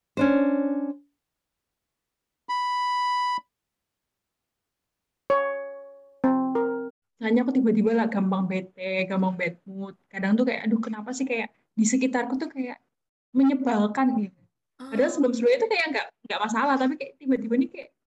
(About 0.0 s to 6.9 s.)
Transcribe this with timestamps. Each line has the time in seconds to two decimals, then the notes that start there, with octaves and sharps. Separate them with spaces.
0.17 C#4 D4 C5
2.49 B5
5.30 C#5
6.24 C4
6.55 A#4